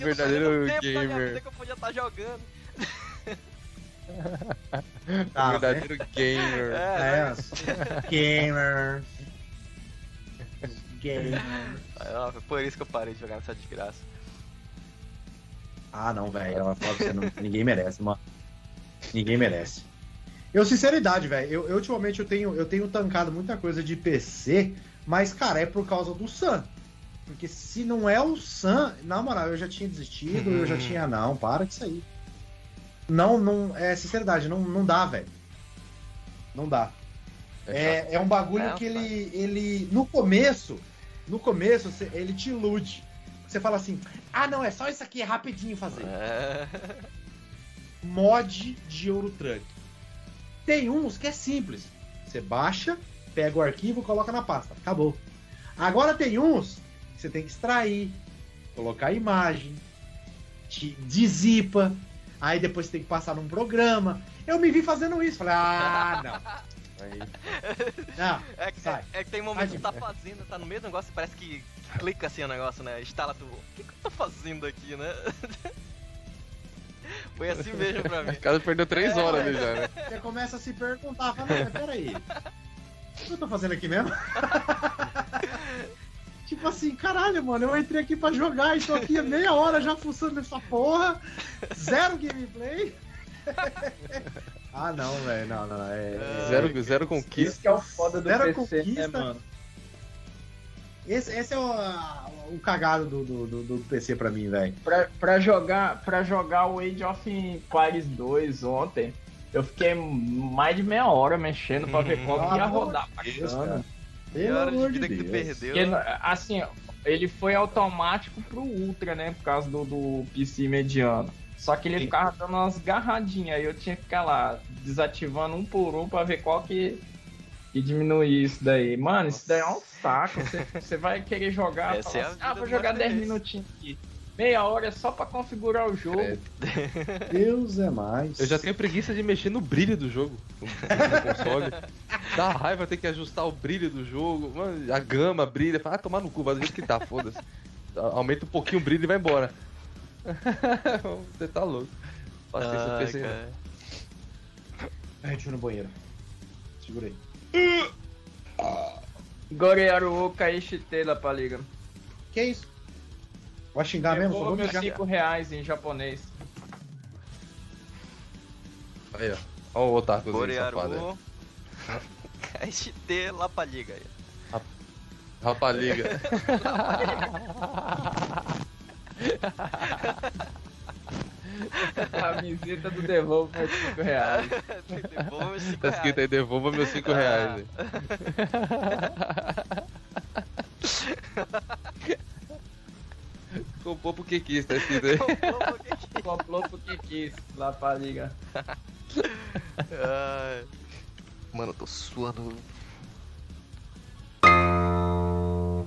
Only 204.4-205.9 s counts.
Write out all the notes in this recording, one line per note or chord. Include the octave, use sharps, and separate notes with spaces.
F2 D#6 C7